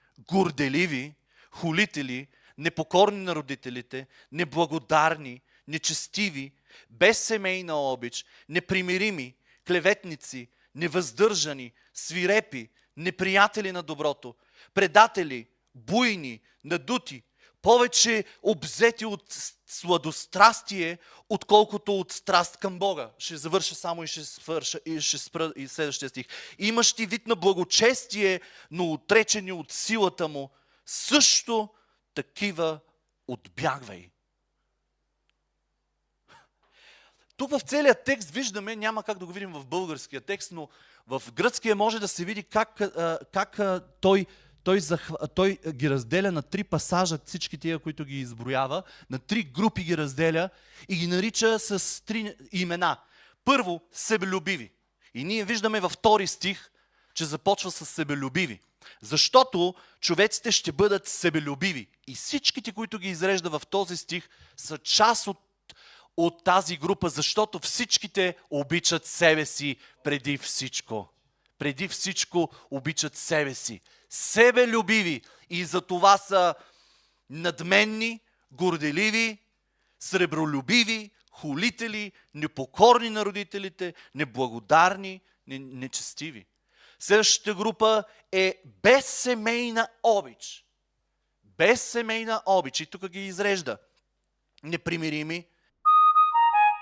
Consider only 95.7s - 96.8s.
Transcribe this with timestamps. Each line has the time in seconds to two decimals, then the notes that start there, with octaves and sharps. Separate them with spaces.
95.85 D#6
96.15 D#6
96.34 A#5
96.53 G#5